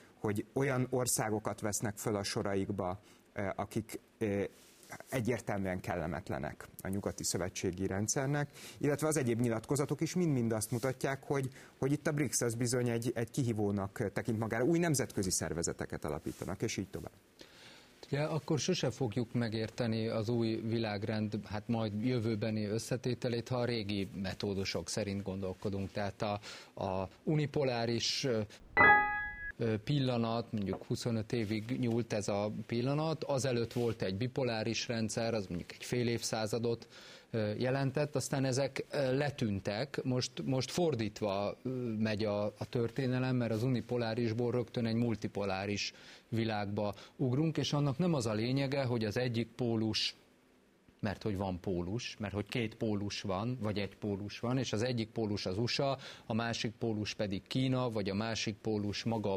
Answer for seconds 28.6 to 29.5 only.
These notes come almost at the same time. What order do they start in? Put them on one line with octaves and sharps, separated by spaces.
B6 D#6 G#6 G#5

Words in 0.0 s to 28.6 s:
hogy olyan országokat vesznek föl a soraikba, akik egyértelműen kellemetlenek a nyugati szövetségi rendszernek, illetve az egyéb nyilatkozatok is mind-mind azt mutatják, hogy, hogy itt a BRICS az bizony egy, egy kihívónak tekint magára, új nemzetközi szervezeteket alapítanak, és így tovább. Ja, akkor sose fogjuk megérteni az új világrend, hát majd jövőbeni összetételét, ha a régi metódusok szerint gondolkodunk. Tehát a, a unipoláris